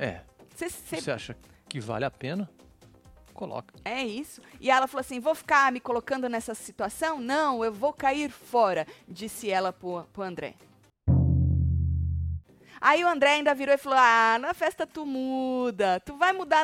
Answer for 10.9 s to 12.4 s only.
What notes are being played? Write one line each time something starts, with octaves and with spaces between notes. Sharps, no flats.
E2 C3 F3 D4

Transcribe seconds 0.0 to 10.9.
É. Cê- Se cê você acha que vale a pena, coloca. É isso. E ela falou assim: vou ficar me colocando nessa situação? Não, eu vou cair fora, disse ela pro, pro André.